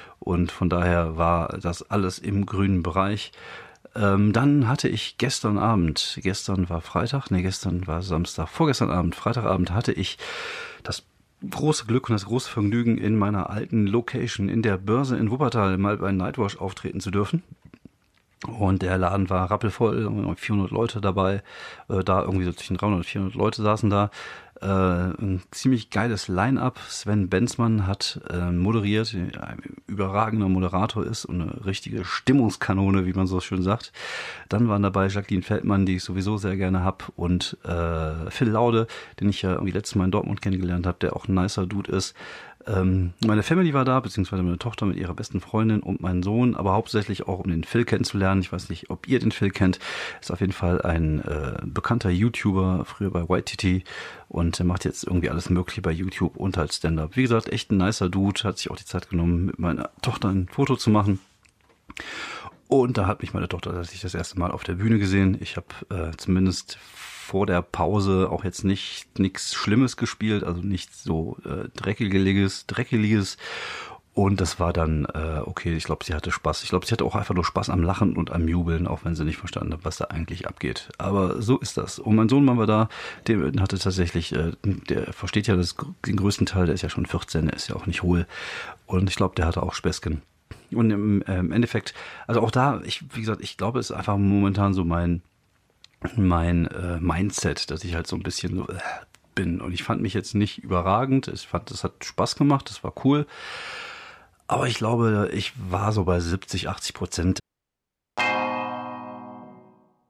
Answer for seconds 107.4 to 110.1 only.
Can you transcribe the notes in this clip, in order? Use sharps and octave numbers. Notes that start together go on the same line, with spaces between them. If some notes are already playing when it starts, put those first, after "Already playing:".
G#2 B2 C5 D#5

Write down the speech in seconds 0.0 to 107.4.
und von daher war das alles im grünen Bereich. Ähm, dann hatte ich gestern Abend, gestern war Freitag, nee, gestern war Samstag, vorgestern Abend, Freitagabend hatte ich das große Glück und das große Vergnügen, in meiner alten Location in der Börse in Wuppertal mal bei Nightwash auftreten zu dürfen. Und der Laden war rappelvoll, 400 Leute dabei, äh, da irgendwie so zwischen 300 und 400 Leute saßen da. Äh, ein ziemlich geiles Line-up. Sven Benzmann hat äh, moderiert, ein überragender Moderator ist und eine richtige Stimmungskanone, wie man so schön sagt. Dann waren dabei Jacqueline Feldmann, die ich sowieso sehr gerne hab, und äh, Phil Laude, den ich ja irgendwie letztes Mal in Dortmund kennengelernt habe, der auch ein nicer Dude ist. Ähm, meine Family war da, beziehungsweise meine Tochter mit ihrer besten Freundin und mein Sohn, aber hauptsächlich auch um den Phil kennenzulernen. Ich weiß nicht, ob ihr den Phil kennt. Ist auf jeden Fall ein äh, bekannter YouTuber, früher bei YTT und er macht jetzt irgendwie alles Mögliche bei YouTube und halt Stand-up. Wie gesagt, echt ein nicer Dude, hat sich auch die Zeit genommen, mit meiner Tochter ein Foto zu machen. Und da hat mich meine Tochter tatsächlich das erste Mal auf der Bühne gesehen. Ich habe äh, zumindest vor der Pause auch jetzt nicht nichts Schlimmes gespielt, also nichts so äh, dreckiges, dreckiges und das war dann, äh, okay, ich glaube, sie hatte Spaß. Ich glaube, sie hatte auch einfach nur Spaß am Lachen und am Jubeln, auch wenn sie nicht verstanden hat, was da eigentlich abgeht. Aber so ist das. Und mein Sohn war da, der hatte tatsächlich, äh, der versteht ja das, den größten Teil, der ist ja schon 14, der ist ja auch nicht hohl. Und ich glaube, der hatte auch Späßchen. Und im, äh, im Endeffekt, also auch da, ich, wie gesagt, ich glaube, es ist einfach momentan so mein, mein äh, Mindset, dass ich halt so ein bisschen so äh, bin. Und ich fand mich jetzt nicht überragend. Ich fand, es hat Spaß gemacht, das war cool. Aber ich glaube, ich war so bei 70, 80 Prozent.